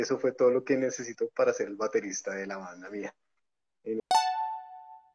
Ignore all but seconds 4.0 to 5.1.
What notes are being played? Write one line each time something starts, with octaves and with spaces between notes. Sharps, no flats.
F#5 A5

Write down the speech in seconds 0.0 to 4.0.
eso fue todo lo que necesitó para ser el baterista de la banda mía. En